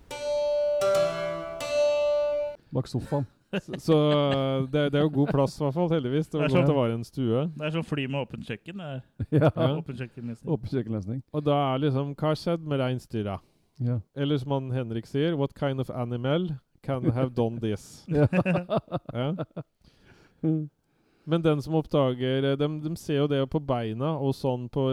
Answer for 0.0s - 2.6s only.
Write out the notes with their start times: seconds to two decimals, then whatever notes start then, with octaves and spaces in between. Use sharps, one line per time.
0.11 D4
0.81 G3
0.95 E3
1.61 D4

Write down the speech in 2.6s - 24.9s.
Bak sofaen. Så, så det, det er jo god plass, i hvert fall. Heldigvis. Det var Det er godt sånn. det var en stue. Det er sånn fly med åpent kjøkken. ja. Åpen kjøkkenløsning. Og da er liksom Hva skjedde med reinsdyra? Ja. Eller som han Henrik sier, What kind of animal can have done this. Ja. Ja. Men den som oppdager eh, de, de ser jo det på beina og sånn på